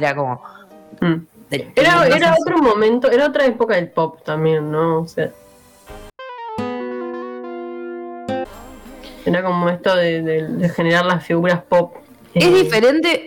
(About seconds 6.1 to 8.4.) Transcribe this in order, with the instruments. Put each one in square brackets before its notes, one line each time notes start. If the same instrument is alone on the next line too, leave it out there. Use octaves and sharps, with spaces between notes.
[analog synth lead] C5
B4
A#4
A4
[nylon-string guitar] B3 [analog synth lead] G#4
[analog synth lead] F#4
F#4
F4
F4
F#4
F4
[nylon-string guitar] C4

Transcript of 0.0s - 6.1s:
era como... Mm. Era, era otro momento, era otra época del pop también, ¿no? O sea,